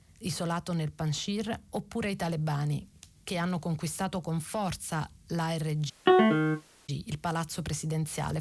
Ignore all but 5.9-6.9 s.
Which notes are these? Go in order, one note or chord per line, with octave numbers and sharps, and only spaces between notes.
F#4
A3
D#3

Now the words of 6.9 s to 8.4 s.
il palazzo presidenziale,